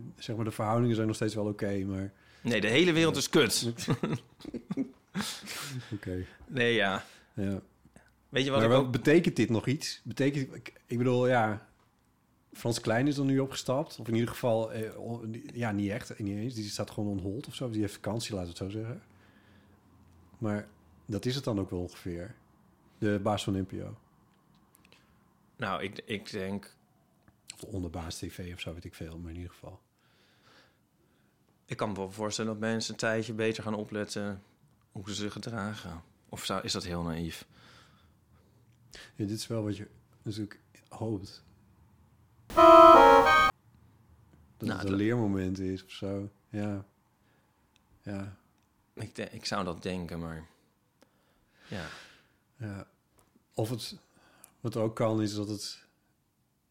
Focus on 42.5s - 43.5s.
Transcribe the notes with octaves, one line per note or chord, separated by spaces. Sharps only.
E4 F4 D#5 E5
C4 C#4 A#4
D#5 G5 C#6